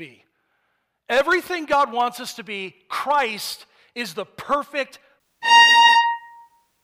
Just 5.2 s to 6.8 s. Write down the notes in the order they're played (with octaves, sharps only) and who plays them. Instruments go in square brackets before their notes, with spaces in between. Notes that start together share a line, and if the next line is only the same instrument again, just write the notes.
[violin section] A#5